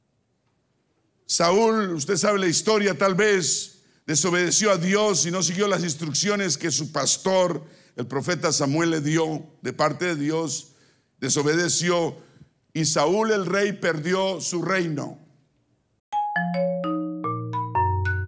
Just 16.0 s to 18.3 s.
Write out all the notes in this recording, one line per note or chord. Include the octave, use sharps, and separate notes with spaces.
G#5
F3
C#5
D#4
A#2
B5
F#2
F#6